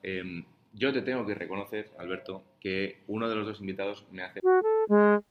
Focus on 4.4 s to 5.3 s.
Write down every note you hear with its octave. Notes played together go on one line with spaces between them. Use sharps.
F#4
A4
G#3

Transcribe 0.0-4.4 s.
Em, yo te tengo que reconocer, Alberto, que uno de los dos invitados me hace